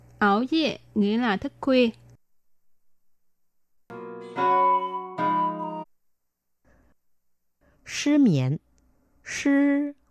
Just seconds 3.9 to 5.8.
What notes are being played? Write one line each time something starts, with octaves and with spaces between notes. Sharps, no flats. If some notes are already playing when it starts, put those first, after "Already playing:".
Already playing: B2 F#3 A#3 F4
F#3 C#4 F#4 C#5 B5
F3 G#3 D#4 B5
B5
A#5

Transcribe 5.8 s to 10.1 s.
失眠，失